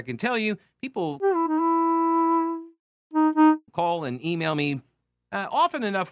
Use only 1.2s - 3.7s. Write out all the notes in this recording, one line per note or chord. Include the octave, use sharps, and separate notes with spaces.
G4
E4
D#4
E4
D#4
D#4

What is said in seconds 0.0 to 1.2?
can tell you people